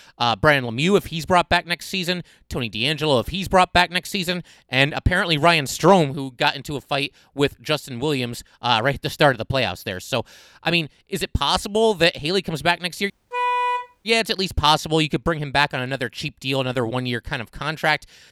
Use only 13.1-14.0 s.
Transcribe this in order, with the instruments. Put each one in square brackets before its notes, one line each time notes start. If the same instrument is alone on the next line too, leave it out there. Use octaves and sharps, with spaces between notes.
[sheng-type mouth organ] B4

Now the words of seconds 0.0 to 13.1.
Uh, Brian Lemieux, if he's brought back next season. Tony DeAngelo, if he's brought back next season. And apparently Ryan Strome, who got into a fight with Justin Williams uh, right at the start of the playoffs there. So, I mean, is it possible that Haley comes back next year?